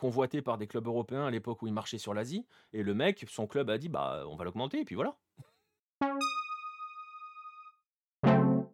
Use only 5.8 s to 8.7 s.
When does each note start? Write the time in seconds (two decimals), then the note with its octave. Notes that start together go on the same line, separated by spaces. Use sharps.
6.01 C#4
6.21 D#6
8.23 C#3 F#3 A3 C4